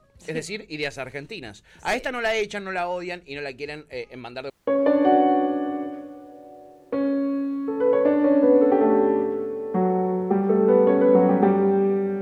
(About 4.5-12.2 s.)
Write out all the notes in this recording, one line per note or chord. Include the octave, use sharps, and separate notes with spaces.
C#4 C#5
D4 D5
F#4 F#5
C#4 C#5
A4
B4
C#5
D4 D5
C#4 C#5
B3 B4
A4
G4
A3 A4
F#3 F#4
G3 G4
A3 A4
B3 B4
C#4 C#5
B3 B4
F#3 F#4
G3 G4
G3 G4